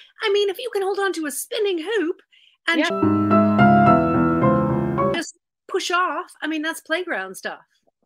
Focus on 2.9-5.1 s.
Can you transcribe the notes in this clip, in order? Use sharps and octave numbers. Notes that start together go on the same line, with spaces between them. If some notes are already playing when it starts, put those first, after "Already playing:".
Already playing: G3 E5 E6
G#2
G#3 E5 E6
C#2 F5 F6
E2 E5 E6
E2
C#2 C5 C6
C#2
G3 C#5 C#6